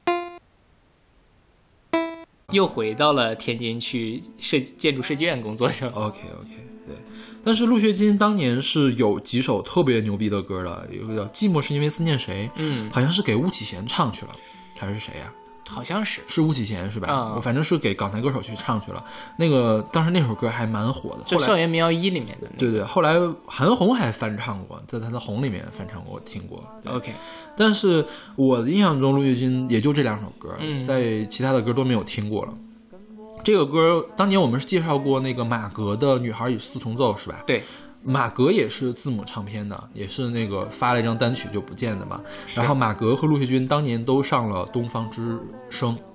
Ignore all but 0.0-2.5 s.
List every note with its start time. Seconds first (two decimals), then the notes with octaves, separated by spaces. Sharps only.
0.07 F4
1.93 E4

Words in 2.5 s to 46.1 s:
又回到了天津去设建筑设计院工作去了。OK OK，对。但是陆学军当年是有几首特别牛逼的歌的，有个叫《寂寞是因为思念谁》，嗯，好像是给巫启贤唱去了，还是谁呀、好像是。是巫启贤是吧？反正是给港台歌手去唱去了。那个当时那首歌还蛮火的，就《校园民谣一》里面的那个。对对，后来韩红还翻唱过，在他的《红》里面翻唱过，我听过。OK，但是我的印象中，陆玉军也就这两首歌，嗯在其他的歌都没有听过了。这个歌当年我们是介绍过那个马格的《女孩与四重奏》是吧？对，马格也是字母唱片的，也是那个发了一张单曲就不见的嘛。然后马格和陆学军当年都上了东方之声，